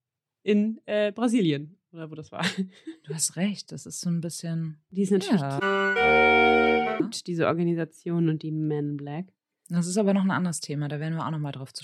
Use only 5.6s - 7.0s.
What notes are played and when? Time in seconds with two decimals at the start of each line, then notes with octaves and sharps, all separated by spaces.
5.61 G3 F#6
5.96 D#2 A#4 F#5 A#5
6.86 A3